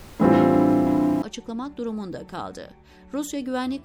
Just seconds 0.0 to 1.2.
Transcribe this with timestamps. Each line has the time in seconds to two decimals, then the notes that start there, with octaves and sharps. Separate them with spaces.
0.20 A2 E3 G3 C4 D4 F4
0.53 D4
0.87 D4